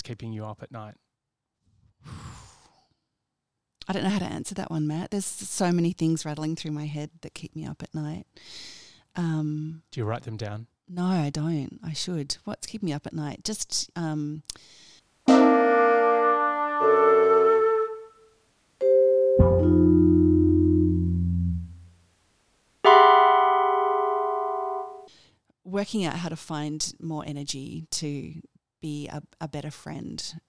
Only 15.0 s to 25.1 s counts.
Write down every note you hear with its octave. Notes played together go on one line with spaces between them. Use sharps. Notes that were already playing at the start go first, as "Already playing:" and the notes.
A#3 C4 D4 D#4 E5
F#2 A4
G4 C5
F2 F3 B3
D#4 F4
G4 G#4 E5 F#5 B5 C6